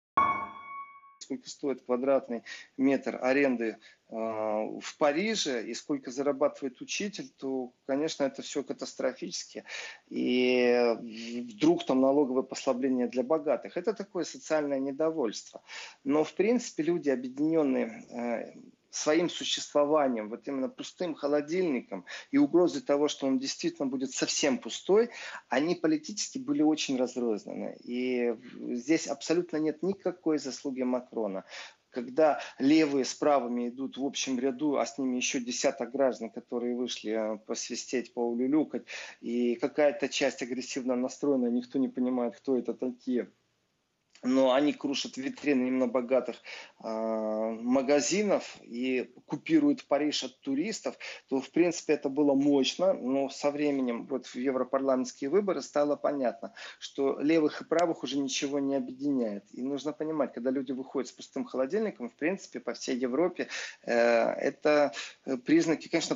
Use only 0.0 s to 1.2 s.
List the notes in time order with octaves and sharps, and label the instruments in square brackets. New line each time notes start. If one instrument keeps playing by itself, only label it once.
[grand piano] C#6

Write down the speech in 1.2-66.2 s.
сколько стоит квадратный метр аренды Э, в Париже и сколько зарабатывает учитель, то, конечно, это все катастрофически. И вдруг там налоговое послабление для богатых. Это такое социальное недовольство. Но, в принципе, люди, объединенные э, своим существованием, вот именно пустым холодильником и угрозой того, что он действительно будет совсем пустой, они политически были очень разрознены. И здесь абсолютно нет никакой заслуги Макрона когда левые с правыми идут в общем ряду, а с ними еще десяток граждан, которые вышли э, посвистеть, поулюлюкать, и какая-то часть агрессивно настроена, никто не понимает, кто это такие. Но они крушат витрины именно богатых э, магазинов и купируют Париж от туристов, то, в принципе, это было мощно, но со временем, вот в европарламентские выборы стало понятно, что левых и правых уже ничего не объединяет. И нужно понимать, когда люди выходят с пустым холодильником, в принципе, по всей Европе, э, это признаки, конечно,